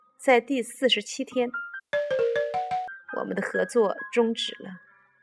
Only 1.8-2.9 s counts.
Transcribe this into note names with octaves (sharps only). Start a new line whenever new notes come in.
D5
C5
A#4
D5
F#5
F#5